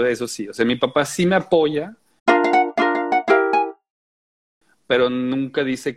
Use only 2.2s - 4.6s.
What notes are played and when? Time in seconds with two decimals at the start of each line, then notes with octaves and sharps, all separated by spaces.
2.28 D4 F4 A#4 F5
2.44 F5
2.53 F#5
2.77 D4 F4 A#4 F5
2.95 F5
3.12 F#5
3.28 E4 G4 A#4 F5
3.53 G#5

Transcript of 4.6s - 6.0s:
pero nunca dice